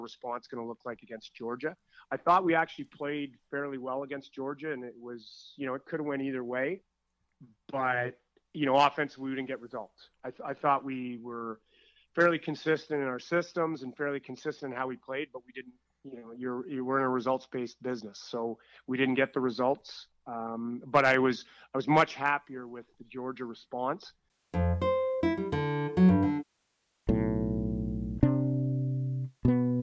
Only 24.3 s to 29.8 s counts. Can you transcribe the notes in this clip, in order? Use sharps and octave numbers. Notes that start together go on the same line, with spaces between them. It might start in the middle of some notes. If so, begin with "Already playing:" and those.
F2
C5
E4
G3
D3
F#3
G2
D3
B1 A2
C3 D4
B2 B3